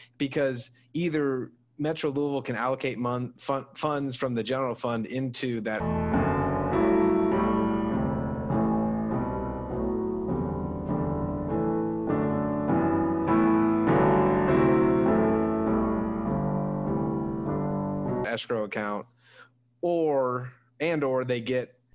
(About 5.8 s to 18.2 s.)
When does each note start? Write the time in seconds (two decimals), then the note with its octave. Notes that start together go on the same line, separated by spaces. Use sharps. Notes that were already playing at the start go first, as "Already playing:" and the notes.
Already playing: E2 B2 A3
6.11 F#1 F#2 D3
6.71 G2 F#3 A3 E4
7.31 B1 A2 G3
7.91 E1 D2 C3
8.50 A1 A2 E3
9.10 C2 B2 G3 C4
9.69 B1 A2 F#3 B3 E4
10.28 F#1 E2 D3 G3 C4
10.89 F#1 E2 D3 G3 D4
11.48 A2 E3 A3
12.07 F#2 D3 A3 D4
12.68 F#2 E3 G3 B3
13.27 A2 E3 B3 E4
13.87 A1 G2 D3 F#3
14.47 D2 C3 F#3 C4 E4
15.06 F#2 E3 A3 E4
15.66 B1 A2 G3
16.25 G1 G2 D3
16.85 D2 C3 E3 G3
17.45 G1 G2 D3 G3 D4
18.05 B2 F#3